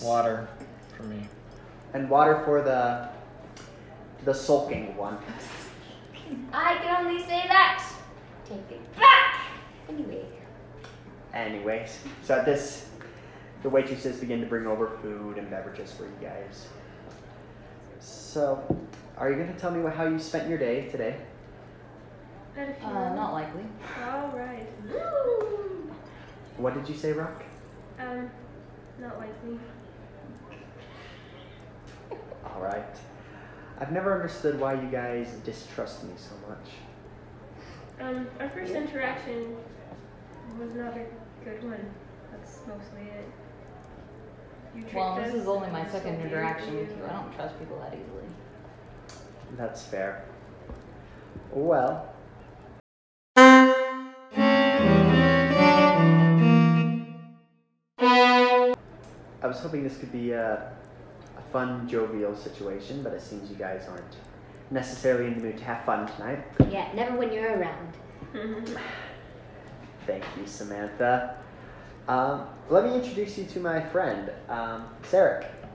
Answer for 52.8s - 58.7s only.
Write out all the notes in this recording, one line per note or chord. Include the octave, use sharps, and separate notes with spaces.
C4
A3 C4 C#4
E2 G3
C4 C#4
F#3 D4 D5
E3
A#3
B3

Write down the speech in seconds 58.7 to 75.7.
I was hoping this could be a, a fun, jovial situation, but it seems you guys aren't necessarily in the mood to have fun tonight. yeah, never when you're around. Thank you, Samantha. Um, let me introduce you to my friend, um, Sarek.